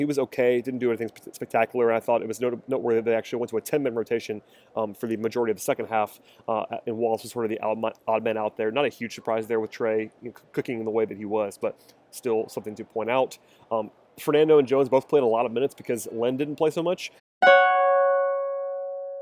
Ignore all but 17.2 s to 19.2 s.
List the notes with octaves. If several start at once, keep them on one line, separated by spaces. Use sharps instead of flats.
C#5 F#5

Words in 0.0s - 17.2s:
He was okay, didn't do anything spectacular. I thought it was noteworthy they actually went to a 10-minute rotation um, for the majority of the second half, uh, and Wallace was sort of the odd man out there. Not a huge surprise there with Trae you know, cooking in the way that he was, but still something to point out. Fernando and Jones both played a lot of minutes because Len didn't play so much.